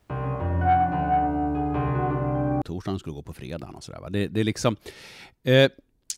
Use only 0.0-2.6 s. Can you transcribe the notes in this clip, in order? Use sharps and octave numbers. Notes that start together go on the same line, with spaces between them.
C2
C#4
F2
F#5
D4
D2
F#5
G#4
C2
F#4
D4
G5